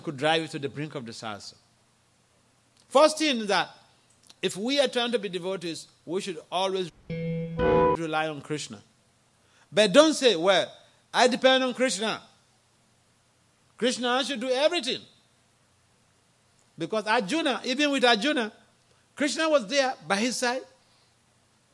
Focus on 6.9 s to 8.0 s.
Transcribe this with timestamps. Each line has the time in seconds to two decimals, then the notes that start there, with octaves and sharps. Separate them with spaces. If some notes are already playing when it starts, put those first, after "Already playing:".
7.10 E3
7.59 A1 D#2 B4